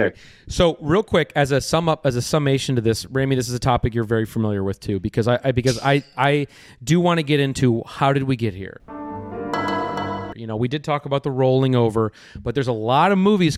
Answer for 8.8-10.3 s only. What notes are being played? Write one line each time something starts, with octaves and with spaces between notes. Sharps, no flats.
A3 D4 A4
G2
D3 G3 A#3 F4
G2 E4
E4
D3 G3 A#3 F4
G2 E4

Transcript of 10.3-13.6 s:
You know, we did talk about the rolling over, but there's a lot of movies